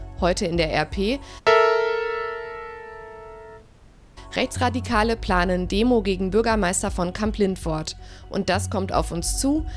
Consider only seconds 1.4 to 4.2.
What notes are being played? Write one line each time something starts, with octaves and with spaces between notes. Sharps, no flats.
A4 A#4 E5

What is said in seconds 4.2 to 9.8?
Rechtsradikale planen Demo gegen Bürgermeister von Kamp-Lindfort. Und das kommt auf uns zu.